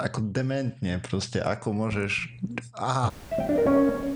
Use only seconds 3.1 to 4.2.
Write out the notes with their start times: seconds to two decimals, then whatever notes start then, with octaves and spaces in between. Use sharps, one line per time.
3.31 E5
3.40 G5
3.49 D4
3.58 A#4
3.67 C#4